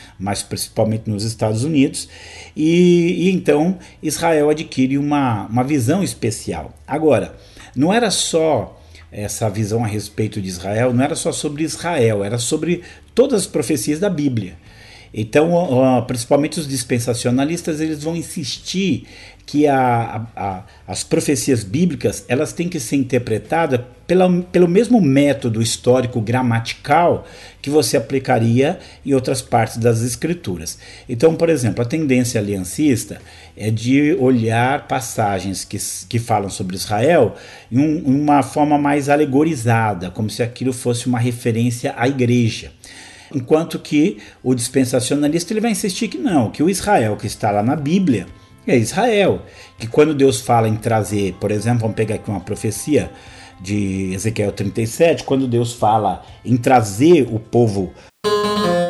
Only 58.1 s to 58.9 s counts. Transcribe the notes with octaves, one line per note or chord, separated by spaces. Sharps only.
G#3
G#3
G#3
F3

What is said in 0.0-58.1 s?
mas principalmente nos Estados Unidos. E, e então Israel adquire uma, uma visão especial. Agora, não era só essa visão a respeito de Israel não era só sobre Israel, era sobre todas as profecias da Bíblia. Então, principalmente os dispensacionalistas, eles vão insistir que a, a, as profecias bíblicas elas têm que ser interpretadas pela, pelo mesmo método histórico gramatical que você aplicaria em outras partes das escrituras. Então, por exemplo, a tendência aliancista é de olhar passagens que, que falam sobre Israel em, um, uma forma mais alegorizada, como se aquilo fosse uma referência à igreja. Enquanto que o dispensacionalista ele vai insistir que não, que o Israel que está lá na Bíblia é Israel. Que quando Deus fala em trazer, por exemplo, vamos pegar aqui uma profecia de Ezequiel 37, quando Deus fala em trazer o povo